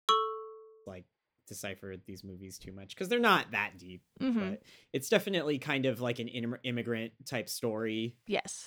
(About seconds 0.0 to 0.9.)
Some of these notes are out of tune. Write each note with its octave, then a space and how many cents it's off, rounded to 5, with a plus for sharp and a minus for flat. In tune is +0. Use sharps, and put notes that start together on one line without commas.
A4 +0 C#6 +0 E6 +0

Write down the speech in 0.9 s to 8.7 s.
like decipher these movies too much because they're not that deep mm-hmm. but it's definitely kind of like an immigrant type story. Yes.